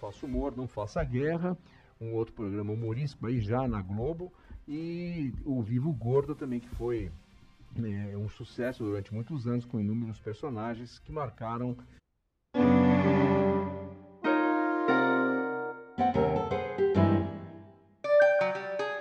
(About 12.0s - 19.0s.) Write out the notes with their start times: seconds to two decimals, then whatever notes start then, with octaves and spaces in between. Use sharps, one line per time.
12.55 F#2 C#3 B3 D4
13.01 G3
14.24 D#4 F4 A#4 C#5
14.88 C3 A#4 D5 F#5
15.98 B3 C4 F#5
16.14 D#2 C3 C#4 A#4
16.36 A4
16.51 G#4 B4 C5 F#5
16.78 G4
16.94 G2 A#2 E3 G#3 C4 E4
18.04 D5
18.22 G5
18.41 F#3
18.55 G3
18.79 G#4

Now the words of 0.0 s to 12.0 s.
Falso Humor, Não Faça Guerra, um outro programa humorístico aí já na Globo, e o Vivo Gordo também, que foi é, um sucesso durante muitos anos com inúmeros personagens que marcaram